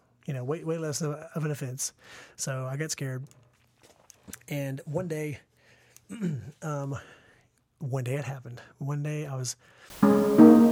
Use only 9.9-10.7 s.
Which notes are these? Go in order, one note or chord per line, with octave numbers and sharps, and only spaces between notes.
G#3 C#4
A#3 D#4